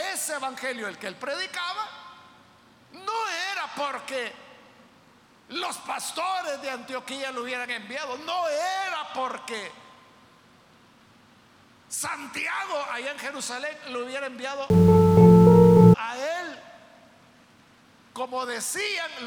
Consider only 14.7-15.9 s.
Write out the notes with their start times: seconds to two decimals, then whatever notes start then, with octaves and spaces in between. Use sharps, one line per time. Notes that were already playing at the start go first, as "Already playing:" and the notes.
Already playing: G2 F3 A4
14.88 A4
15.17 A2 F3 A4
15.47 A#4
15.77 A#2 F3 A4